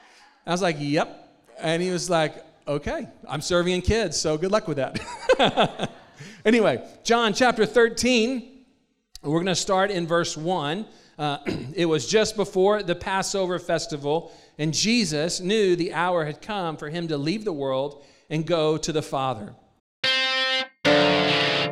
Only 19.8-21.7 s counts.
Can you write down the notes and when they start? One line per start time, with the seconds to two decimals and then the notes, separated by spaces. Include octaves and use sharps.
20.04 C4
20.85 F#2 D3 F3 D4
21.28 C#3 E3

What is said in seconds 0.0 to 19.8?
I was like, Yep. And he was like, Okay, I'm serving in kids, so good luck with that. anyway, John chapter 13, we're going to start in verse 1. Uh, it was just before the Passover festival, and Jesus knew the hour had come for him to leave the world and go to the Father.